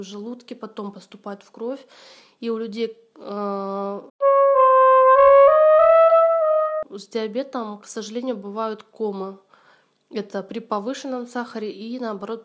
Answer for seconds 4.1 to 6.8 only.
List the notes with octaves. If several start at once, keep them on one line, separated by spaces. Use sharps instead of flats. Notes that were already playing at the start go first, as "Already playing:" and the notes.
C#5
C5
C#5
D#5
E5
E5
D#5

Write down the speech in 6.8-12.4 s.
с диабетом, к сожалению, бывают комы. Это при повышенном сахаре и наоборот